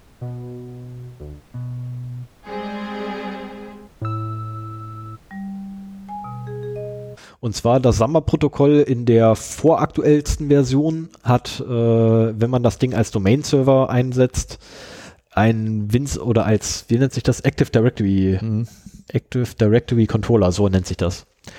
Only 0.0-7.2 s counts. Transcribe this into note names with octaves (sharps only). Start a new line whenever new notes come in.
B2
D2
B2
G3 G#3 C4 G#4
A2 E6
G3
G#5
B2
G#4
G#4
D#5